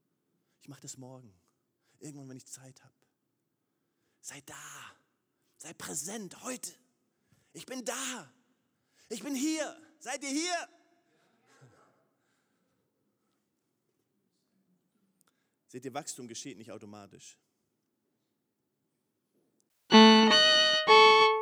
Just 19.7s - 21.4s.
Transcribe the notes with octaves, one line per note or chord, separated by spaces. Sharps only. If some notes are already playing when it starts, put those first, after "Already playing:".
A3 F#6
D#5 F#6
A4 C#6